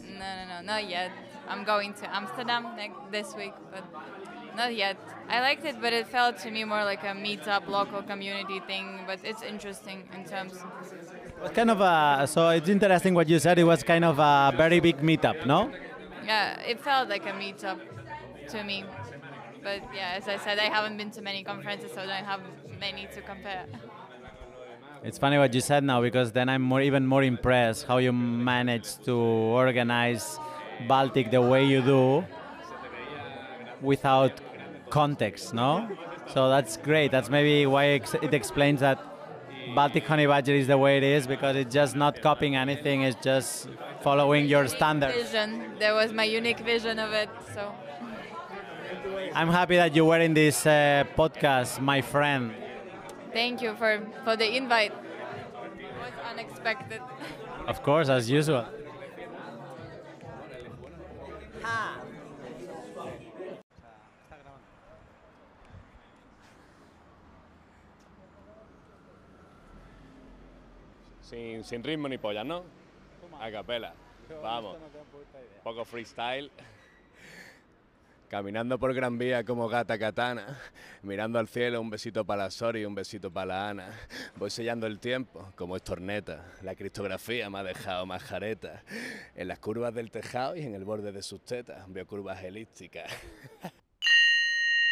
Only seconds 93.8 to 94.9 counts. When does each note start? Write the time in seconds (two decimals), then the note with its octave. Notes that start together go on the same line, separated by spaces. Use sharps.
94.02 A#6 F7 F#7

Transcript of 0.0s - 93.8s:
No, no, no, not yet. I'm going to Amsterdam next, this week, but not yet. I liked it, but it felt to me more like a meetup, local community thing. But it's interesting in terms. It kind of a, so it's interesting what you said. It was kind of a very big meetup, no? Yeah, it felt like a meetup to me. But yeah, as I said, I haven't been to many conferences, so I don't have many to compare. It's funny what you said now because then I'm more, even more impressed how you managed to organize Baltic the way you do without context, no? So that's great. That's maybe why it explains that Baltic Honey Badger is the way it is because it's just not copying anything. It's just following your standards. Vision. There was my unique vision of it. So I'm happy that you were in this uh, podcast, my friend. thank you for for the invite. It was unexpected. Of course, as usual. Sin, sin ritmo ni pollas, ¿no? A capela. Vamos. Poco freestyle. Caminando por Gran Vía como gata katana, mirando al cielo, un besito para la Sori y un besito para la Ana. Voy sellando el tiempo como estorneta, la criptografía me ha dejado más jareta. En las curvas del tejado y en el borde de sus tetas veo curvas elípticas.